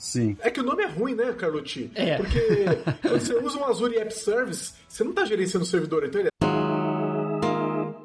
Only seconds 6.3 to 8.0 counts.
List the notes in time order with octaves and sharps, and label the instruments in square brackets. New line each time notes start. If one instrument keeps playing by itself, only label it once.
[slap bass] D#3 G#3 [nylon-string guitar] F#3 F4 [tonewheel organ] D#4 G#4 E5
[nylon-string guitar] A#3 F4